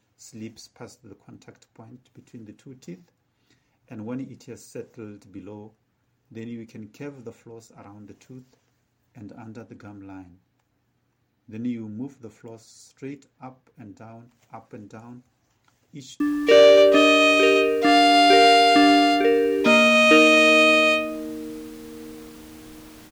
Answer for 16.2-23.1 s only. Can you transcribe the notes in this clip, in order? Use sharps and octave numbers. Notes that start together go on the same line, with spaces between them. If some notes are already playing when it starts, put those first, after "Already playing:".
Already playing: D4
G4 A#4 D5
D4 D#5
G4 A#4
D4 F5
G4 A#4
D4
G4 A#4
A#3 D#5
D#4 A#4